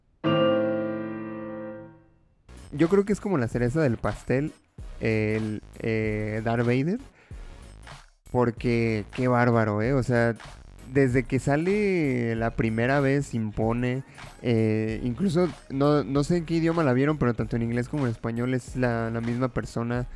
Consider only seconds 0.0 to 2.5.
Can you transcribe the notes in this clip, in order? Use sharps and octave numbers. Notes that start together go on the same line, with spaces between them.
A2 D#3 C4 D6 F7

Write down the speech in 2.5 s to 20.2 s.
yo creo que es como la cereza del pastel, el eh, Darth Vader. Porque qué bárbaro, ¿eh? O sea, desde que sale la primera vez impone, eh, incluso no, no sé en qué idioma la vieron, pero tanto en inglés como en español es la, la misma persona.